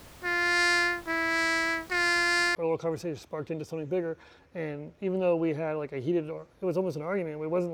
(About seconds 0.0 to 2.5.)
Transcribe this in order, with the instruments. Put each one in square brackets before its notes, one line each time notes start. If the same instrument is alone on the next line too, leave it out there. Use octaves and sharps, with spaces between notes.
[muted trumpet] F4
E4
F4